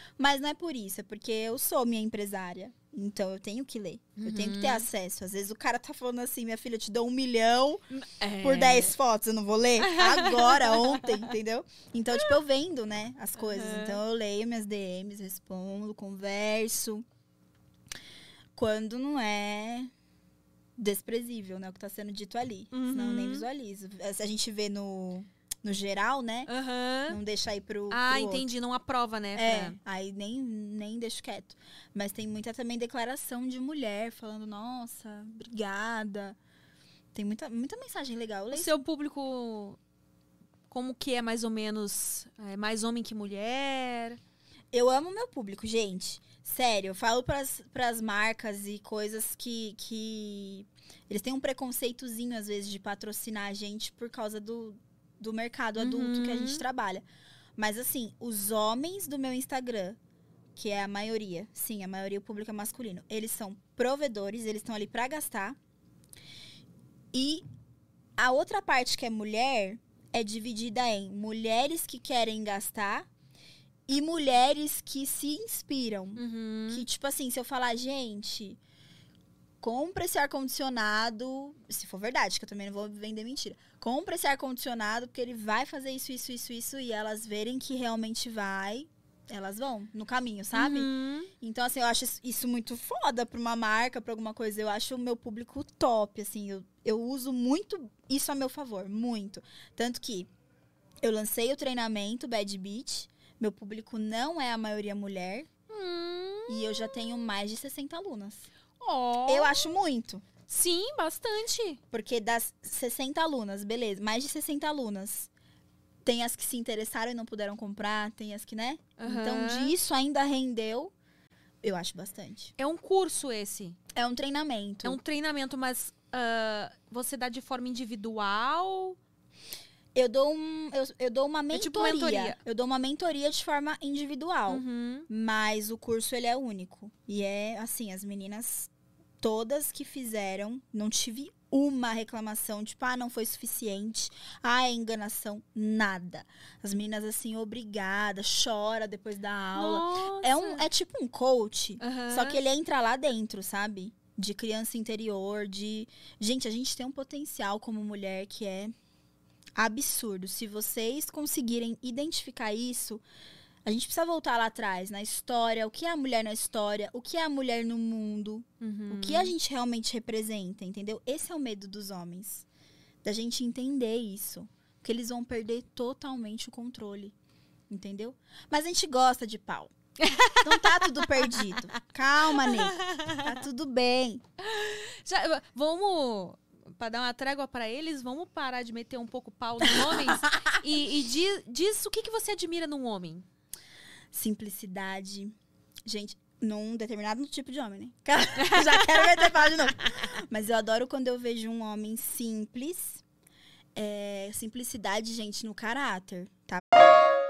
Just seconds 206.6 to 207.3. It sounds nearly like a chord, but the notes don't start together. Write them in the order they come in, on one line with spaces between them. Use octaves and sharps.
F5 D#5 C#5